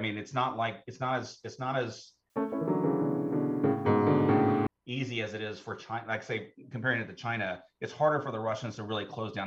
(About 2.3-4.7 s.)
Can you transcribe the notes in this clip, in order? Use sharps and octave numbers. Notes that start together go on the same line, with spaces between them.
A3 C#4
C#4 E4
E3
D3 F#3
C#3 E3
B2 D3
B2 D3
A2 C#3
G#2 B2
B2 D3
A2 C#3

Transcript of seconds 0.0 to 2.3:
I mean, it's not like it's not as it's not as